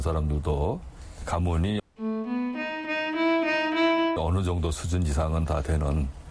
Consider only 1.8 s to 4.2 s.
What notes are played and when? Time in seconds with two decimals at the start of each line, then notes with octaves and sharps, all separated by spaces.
1.98 A3
2.27 B3
2.57 D#4
2.87 D#4
3.16 E4
3.45 D#4
3.75 E4